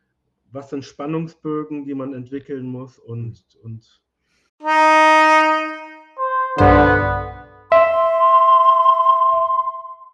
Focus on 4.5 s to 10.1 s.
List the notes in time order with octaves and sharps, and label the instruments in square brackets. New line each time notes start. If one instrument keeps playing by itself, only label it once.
[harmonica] D#4
[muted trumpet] C5
[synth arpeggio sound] B1 G2 C5 [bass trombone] D3 [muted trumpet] B3
[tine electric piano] E5 [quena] C6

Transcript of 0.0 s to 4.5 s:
was sind Spannungsbögen, die man entwickeln muss und, und